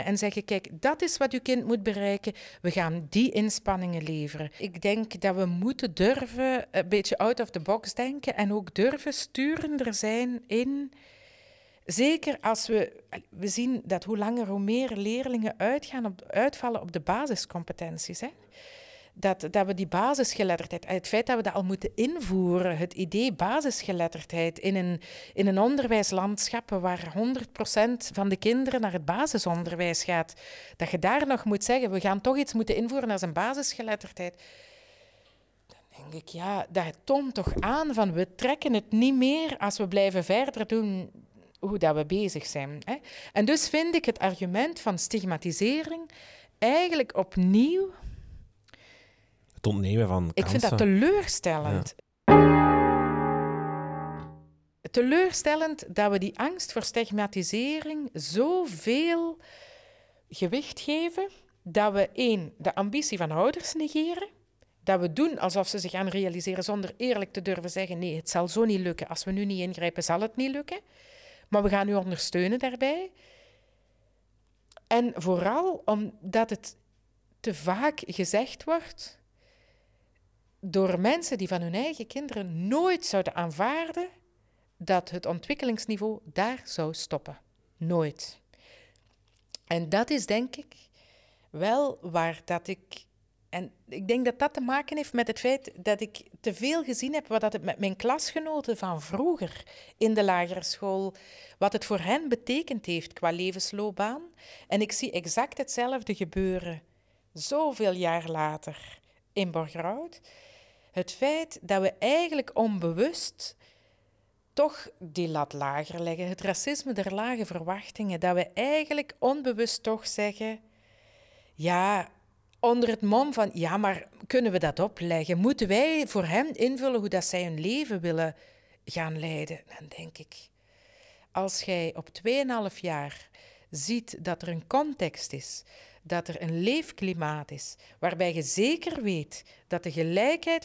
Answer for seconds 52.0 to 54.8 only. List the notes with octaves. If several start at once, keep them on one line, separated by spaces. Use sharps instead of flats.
D#2 D4 G#4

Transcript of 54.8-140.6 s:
Teleurstellend dat we die angst voor stigmatisering zoveel gewicht geven, dat we één, de ambitie van ouders negeren, dat we doen alsof ze zich gaan realiseren zonder eerlijk te durven zeggen, nee, het zal zo niet lukken. Als we nu niet ingrijpen, zal het niet lukken. Maar we gaan u ondersteunen daarbij. En vooral omdat het te vaak gezegd wordt, door mensen die van hun eigen kinderen nooit zouden aanvaarden dat het ontwikkelingsniveau daar zou stoppen. Nooit. En dat is denk ik wel waar dat ik. En ik denk dat dat te maken heeft met het feit dat ik te veel gezien heb wat het met mijn klasgenoten van vroeger in de lagere school, wat het voor hen betekend heeft qua levensloopbaan. En ik zie exact hetzelfde gebeuren zoveel jaar later in Borgerhout het feit dat we eigenlijk onbewust toch die lat lager leggen, het racisme der lage verwachtingen, dat we eigenlijk onbewust toch zeggen, ja, onder het mom van, ja, maar kunnen we dat opleggen? Moeten wij voor hen invullen hoe dat zij hun leven willen gaan leiden? Dan denk ik, als jij op 2,5 jaar ziet dat er een context is, dat er een leefklimaat is, waarbij je zeker weet dat de gelijkheid